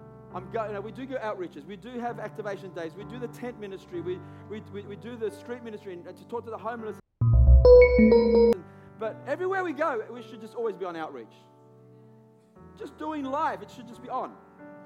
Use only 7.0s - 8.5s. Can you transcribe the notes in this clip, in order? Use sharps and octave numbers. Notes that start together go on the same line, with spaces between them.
A#2
B1
B1
B4
C#7
A3
A#4
A#4